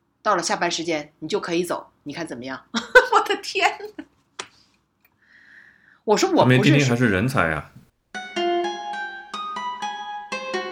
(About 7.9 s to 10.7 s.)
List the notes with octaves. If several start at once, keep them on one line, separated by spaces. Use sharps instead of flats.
F#5
F4
G#5
G5
D#6
B5
G#5
C5
F#4